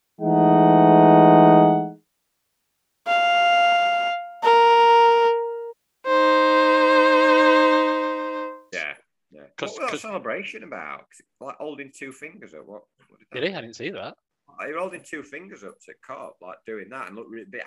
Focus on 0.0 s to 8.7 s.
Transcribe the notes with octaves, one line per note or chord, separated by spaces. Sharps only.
E3 G#3 A3 D#4 F#5
F5
A#4
D#4 C5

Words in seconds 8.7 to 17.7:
Yeah. Yeah. What was that celebration about? Like holding two fingers up. What, what did, did he? I didn't see that. He was holding two fingers up to Kop, like doing that, and looked a bit